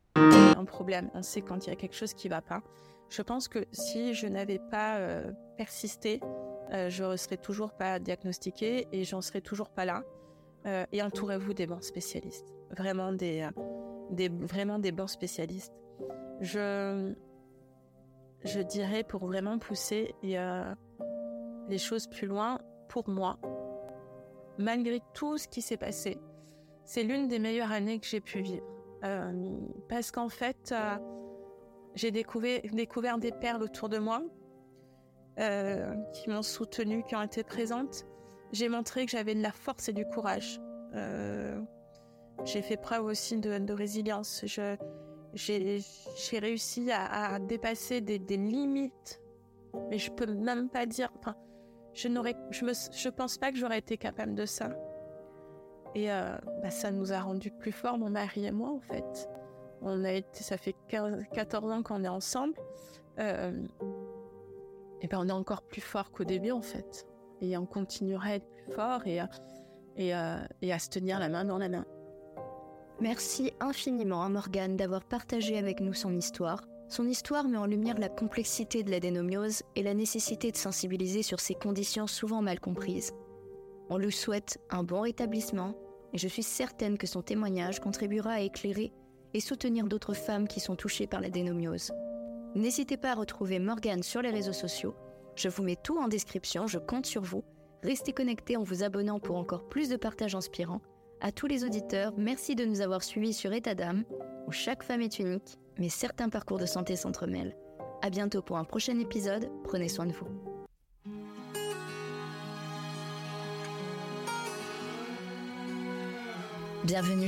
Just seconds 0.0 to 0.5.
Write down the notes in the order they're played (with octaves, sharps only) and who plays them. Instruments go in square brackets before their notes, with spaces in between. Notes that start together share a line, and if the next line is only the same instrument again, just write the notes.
[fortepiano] D#3
[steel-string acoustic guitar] G3 A#3 F4 C5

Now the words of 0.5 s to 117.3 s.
y a un problème. On sait quand il y a quelque chose qui ne va pas. Je pense que si je n'avais pas euh, persisté, euh, je ne serais toujours pas diagnostiquée et j'en serais toujours pas là. Euh, et entourez-vous des bons spécialistes. Vraiment des, des, vraiment des bons spécialistes. Je, je dirais pour vraiment pousser et, euh, les choses plus loin, pour moi, malgré tout ce qui s'est passé, c'est l'une des meilleures années que j'ai pu vivre. Euh, parce qu'en fait, euh, j'ai découvert, découvert des perles autour de moi euh, qui m'ont soutenue, qui ont été présentes. J'ai montré que j'avais de la force et du courage. J'ai fait preuve aussi de, résilience. J'ai réussi à, dépasser des, limites, mais je peux même pas dire. Enfin, je n'aurais, je me, je pense pas que j'aurais été capable de ça. Et euh, bah, ça nous a rendu plus forts, mon mari et moi, en fait. On a été, ça fait 14 ans qu'on est ensemble. Euh, et ben on est encore plus fort qu'au début, en fait. Et on continuera à être plus fort et, et, et à se tenir la main dans la main. Merci infiniment à Morgane d'avoir partagé avec nous son histoire. Son histoire met en lumière la complexité de l'adénomiose et la nécessité de sensibiliser sur ces conditions souvent mal comprises. On lui souhaite un bon rétablissement et je suis certaine que son témoignage contribuera à éclairer et soutenir d'autres femmes qui sont touchées par l'adénomiose. N'hésitez pas à retrouver Morgane sur les réseaux sociaux. Je vous mets tout en description, je compte sur vous. Restez connectés en vous abonnant pour encore plus de partages inspirants. À tous les auditeurs, merci de nous avoir suivis sur État d'âme, où chaque femme est unique, mais certains parcours de santé s'entremêlent. À bientôt pour un prochain épisode, prenez soin de vous. Bienvenue,